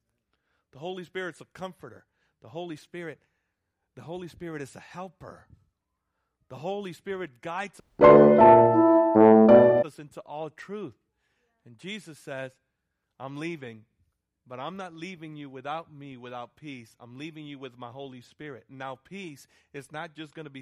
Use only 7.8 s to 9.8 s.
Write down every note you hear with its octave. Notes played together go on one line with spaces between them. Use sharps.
D2 B4 D5 C6
A#2 E5 A5
E4
A2
B2 D5